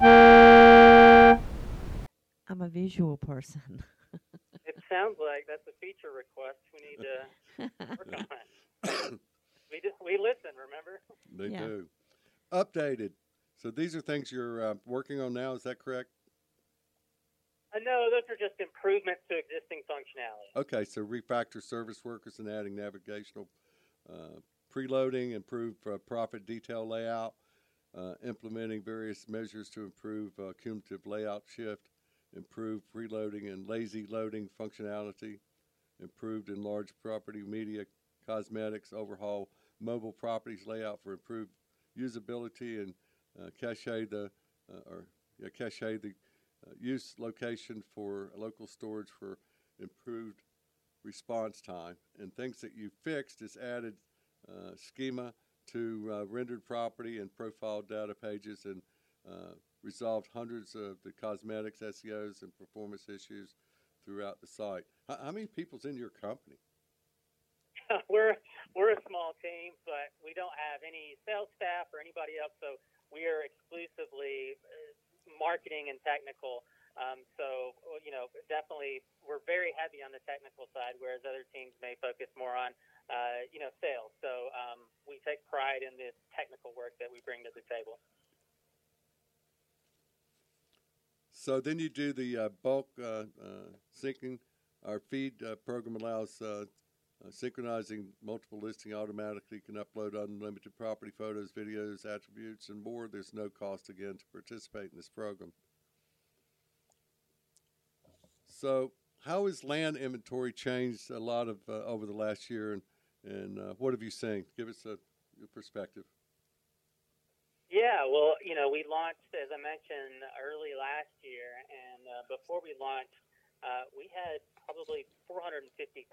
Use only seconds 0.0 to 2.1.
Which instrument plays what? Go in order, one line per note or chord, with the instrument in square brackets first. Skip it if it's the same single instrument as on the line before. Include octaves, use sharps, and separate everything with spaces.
[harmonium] A#3 G5